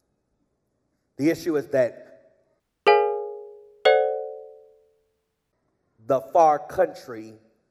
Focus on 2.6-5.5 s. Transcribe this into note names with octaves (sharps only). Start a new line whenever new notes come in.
G#4 A#4 C#5 F5 G#5
A4 C5 D5 F#5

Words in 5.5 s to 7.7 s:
the far country